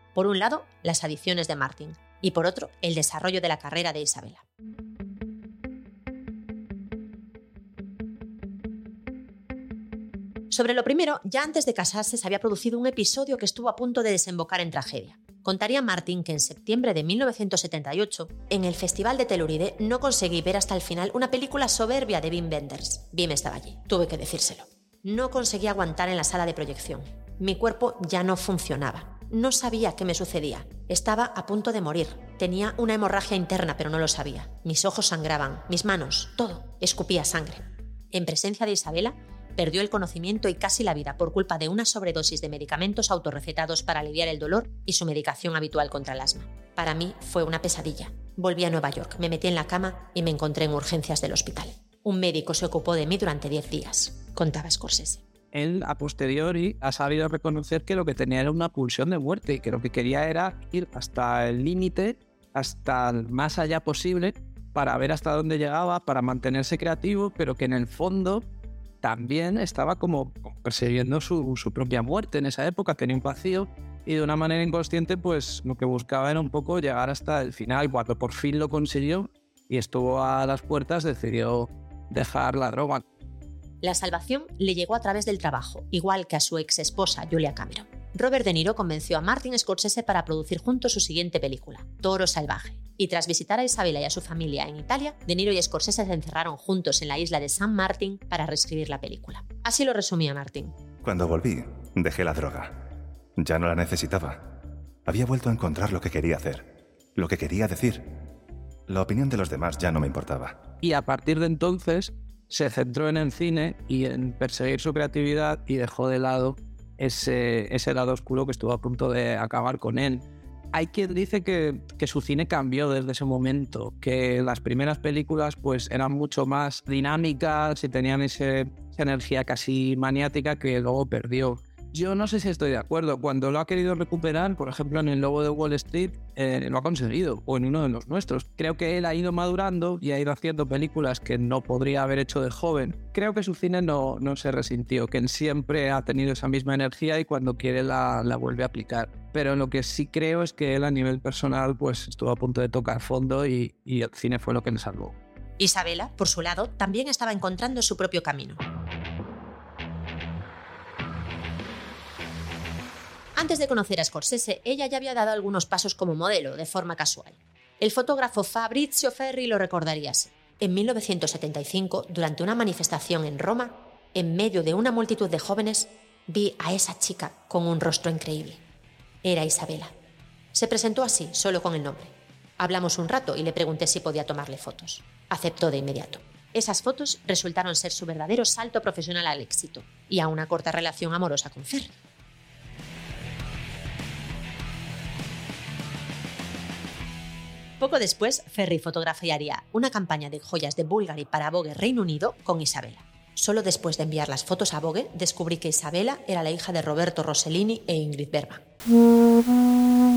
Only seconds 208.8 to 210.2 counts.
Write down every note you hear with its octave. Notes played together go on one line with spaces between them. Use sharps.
A#3
B3